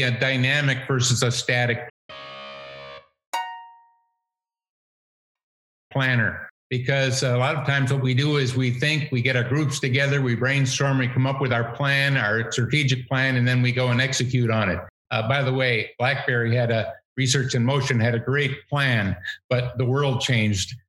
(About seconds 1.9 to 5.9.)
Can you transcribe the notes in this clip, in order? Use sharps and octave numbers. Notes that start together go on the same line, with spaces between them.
C#5 D#5
F#5 A#5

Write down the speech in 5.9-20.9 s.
planner because a lot of times what we do is we think we get our groups together, we brainstorm, we come up with our plan, our strategic plan, and then we go and execute on it. Uh, by the way, BlackBerry had a research in motion had a great plan, but the world changed.